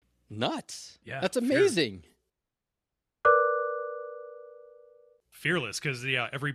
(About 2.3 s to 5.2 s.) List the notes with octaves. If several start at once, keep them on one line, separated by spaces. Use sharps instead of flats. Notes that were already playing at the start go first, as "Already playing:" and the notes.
A#4 B4 D5 D6 F#6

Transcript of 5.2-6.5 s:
Fearless, because yeah, every